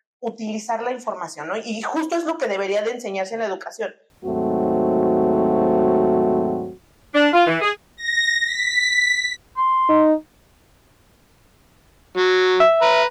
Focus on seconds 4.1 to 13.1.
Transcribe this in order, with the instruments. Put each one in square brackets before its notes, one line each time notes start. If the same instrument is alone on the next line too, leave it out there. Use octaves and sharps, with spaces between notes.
[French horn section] D#2 G#2 F#3 A3 C4 F#4
[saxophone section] D4
F4
E3
G#4
[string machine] A#6
B6
[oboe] C6
[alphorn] D#4
[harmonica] F#3
[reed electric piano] E5
[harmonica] B4 A#5